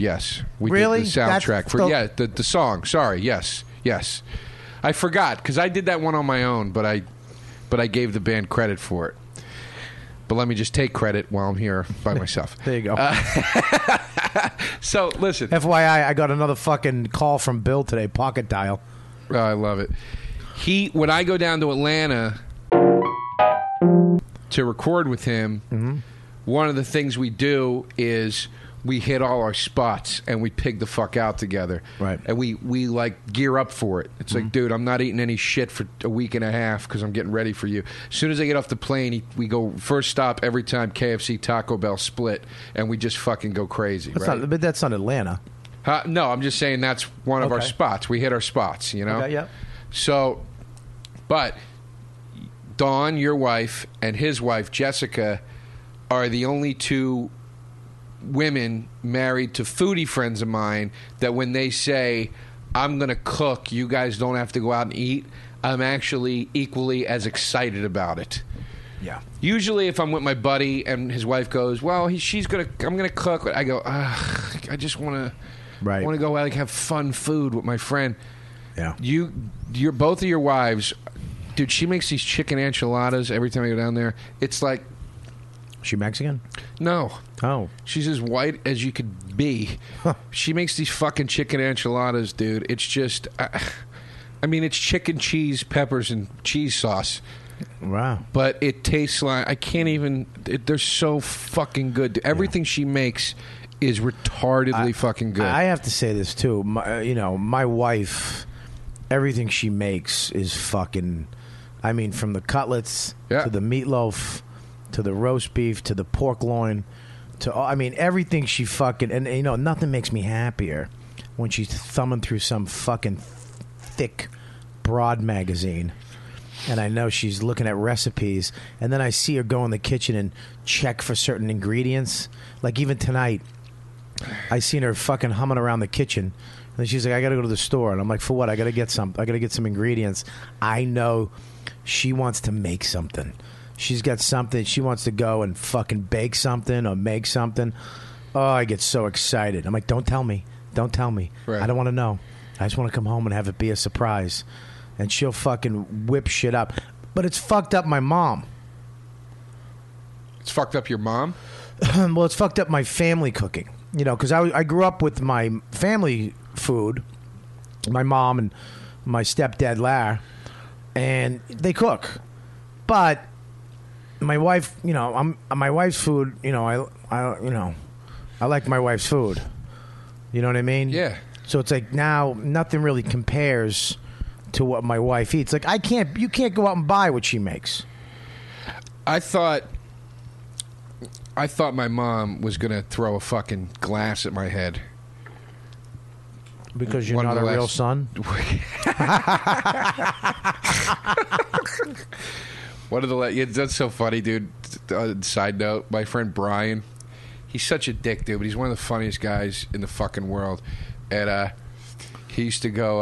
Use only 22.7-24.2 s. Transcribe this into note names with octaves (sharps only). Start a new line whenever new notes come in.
C#3 F#3 D4 F4 F#4 A#4
B5 C#6
D#5 F#5 G#5 B5 D#6
G5
F3 G3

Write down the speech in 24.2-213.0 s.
to record with him, Mm-hmm. one of the things we do is we hit all our spots and we pig the fuck out together. Right. Mm-hmm. And we we like gear up for it. It's like, dude, I'm not eating any shit for a week and a half because I'm getting ready for you. As soon as I get off the plane, he, we go first stop every time KFC Taco Bell split, and we just fucking go crazy. That's right? not, but that's not Atlanta. Huh? no, I'm just saying that's one of our spots. We hit our spots, you know. Okay, yeah. So, but Dawn, your wife, and his wife Jessica are the only two women married to foodie friends of mine that when they say I'm going to cook, you guys don't have to go out and eat. I'm actually equally as excited about it. Yeah. Usually, if I'm with my buddy and his wife goes, "Well, he, she's gonna, I'm gonna cook," I go, Ugh, "I just want to, Right. want to go like have fun food with my friend." Yeah. You, you're both of your wives, dude. She makes these chicken enchiladas every time I go down there. It's like, She Mexican? no, Oh. she's as white as you could be. She makes these fucking chicken enchiladas, dude. It's just, I, I mean, it's chicken, cheese, peppers, and cheese sauce Wow. but it tastes like I can't even. It, they're so fucking good. Everything she makes is retardedly fucking good. I have to say this too. My, uh, you know, my wife, everything she makes is fucking. I mean, from the cutlets Yeah. to the meatloaf to the roast beef to the pork loin to I mean everything she fucking and you know nothing makes me happier when she's thumbing through some fucking thick broad magazine and I know she's looking at recipes and then I see her go in the kitchen and check for certain ingredients like even tonight I seen her fucking humming around the kitchen. And she's like, I got to go to the store. And I'm like, for what? I got to get some. I got to get some ingredients. I know she wants to make something. She's got something. She wants to go and fucking bake something or make something. Oh, I get so excited. I'm like, don't tell me. Don't tell me. Right. I don't want to know. I just want to come home and have it be a surprise. And she'll fucking whip shit up. But it's fucked up my mom. it's fucked up your mom. well, it's fucked up my family cooking. you know, because I, I grew up with my family food, my mom and my stepdad Lar, and they cook, but my wife, you know, I'm my wife's food. You know, I, I, you know, I like my wife's food. You know what I mean? Yeah. So it's like now nothing really compares to what my wife eats. Like I can't, you can't go out and buy what she makes. I thought I thought my mom was gonna throw a fucking glass at my head. Because you're One not a real son. One of the yeah, that's so funny, dude. Uh, side note, my friend Brian, he's such a dick, dude, but he's one of the funniest guys in the fucking world. And uh, he used to go.